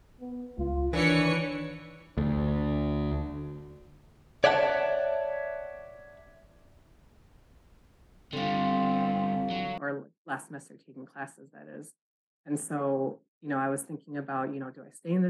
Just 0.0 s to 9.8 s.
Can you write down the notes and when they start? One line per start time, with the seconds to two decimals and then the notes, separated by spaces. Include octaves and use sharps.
0.20 B3
0.58 C#2 F4
0.93 D#3 E3 D4 B4 C#5 C#7
2.17 D2
4.44 C#5 D5 E5 F#5 G5 A5
8.33 D3 G3 C4 A4 F5
9.50 F#3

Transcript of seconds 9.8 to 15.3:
or last semester taking classes that is and so, you know, I was thinking about, you know, do I stay in the